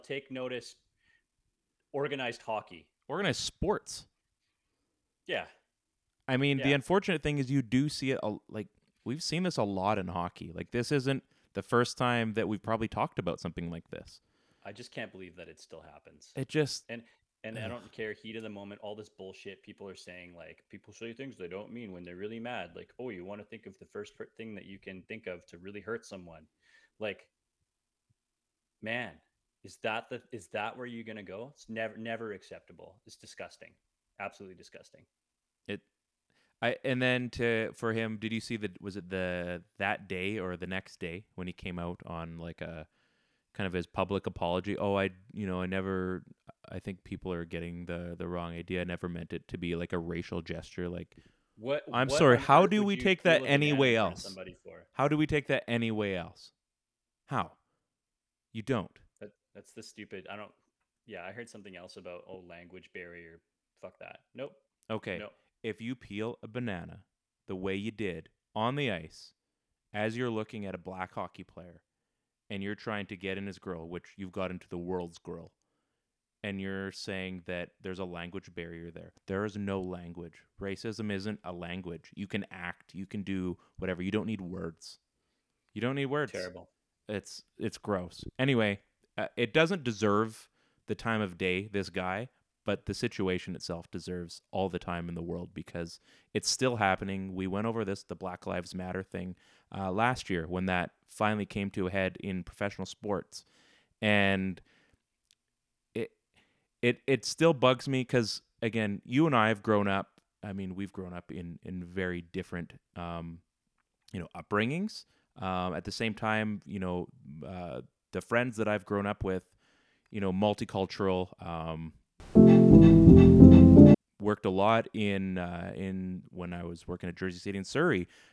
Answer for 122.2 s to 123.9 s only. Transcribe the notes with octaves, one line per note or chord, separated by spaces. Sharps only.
C3 F3 A3
G#1 G#2 E3
F1 F2 C3
F2 E3 G#3 C4
D3 G#3 D4 F4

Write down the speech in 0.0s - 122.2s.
Take notice. Organized hockey. organized sports. Yeah. I mean, the unfortunate thing is you do see it a, like we've seen this a lot in hockey. Like this isn't the first time that we've probably talked about something like this. I just can't believe that it still happens. It just and and I don't care heat of the moment. All this bullshit people are saying, like people say things they don't mean when they're really mad. Like, oh, you want to think of the first thing that you can think of to really hurt someone. Like, man, is that the is that where you're gonna go? It's never never acceptable. It's disgusting, absolutely disgusting. it I and then to for him, did you see the was it the that day or the next day when he came out on like a kind of his public apology? Oh, I you know, I never I think people are getting the the wrong idea. I never meant it to be like a racial gesture like What I'm what sorry, how do we take that any way in front of else? Somebody for how do we take that any way else? How? You don't. that. That's the stupid. I don't. Yeah, I heard something else about oh language barrier. Fuck that. Nope. Okay. No. If you peel a banana the way you did on the ice as you're looking at a black hockey player and you're trying to get in his grill, which you've got into the world's grill, and you're saying that there's a language barrier there. There is no language. Racism isn't a language. You can act, you can do whatever. You don't need words. You don't need words. Terrible. It's it's gross. Anyway, uh, it doesn't deserve the time of day this guy, but the situation itself deserves all the time in the world because it's still happening. We went over this the Black Lives Matter thing uh, last year when that finally came to a head in professional sports, and it it it still bugs me because again, you and I have grown up. I mean, we've grown up in in very different um, you know upbringings. Um, at the same time, you know, uh, the friends that I've grown up with, you know, multicultural. Um,